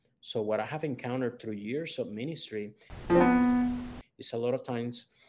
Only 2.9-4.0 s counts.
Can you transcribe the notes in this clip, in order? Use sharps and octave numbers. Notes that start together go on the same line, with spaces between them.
F3
C4
B3